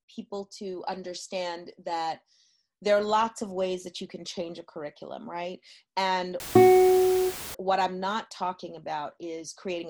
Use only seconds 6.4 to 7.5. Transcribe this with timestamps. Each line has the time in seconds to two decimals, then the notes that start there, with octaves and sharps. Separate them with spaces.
6.55 F#4